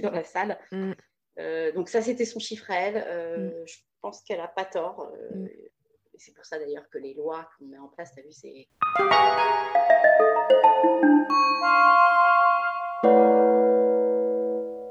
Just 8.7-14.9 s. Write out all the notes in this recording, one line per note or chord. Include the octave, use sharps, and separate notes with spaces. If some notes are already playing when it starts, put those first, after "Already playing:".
D#6
G4 F5
G#4 B4 E5 G#5 A#5 C#6
G#5 A#5
F5
E5
D#5
A4
A#5
C5
A5
E4
D4
C#6
F5 C6
A3 E4 B4 C#5 D5 F#5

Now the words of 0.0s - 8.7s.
dans la salle. Euh, donc ça, c'était son chiffre à elle. Je pense qu'elle a pas tort c'est pour ça d'ailleurs que les lois qu'on met en place, tu as vu, c'est